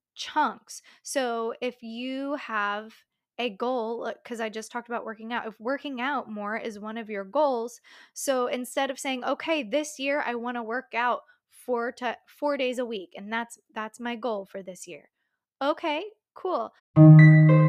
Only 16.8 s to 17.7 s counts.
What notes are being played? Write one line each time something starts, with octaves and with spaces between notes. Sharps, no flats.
D#3
B6
C5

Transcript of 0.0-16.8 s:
chunks. So if you have a goal, uh, because I just talked about working out, if working out more is one of your goals, so instead of saying, okay, this year I want to work out four to four days a week, and that's that's my goal for this year. Okay, cool.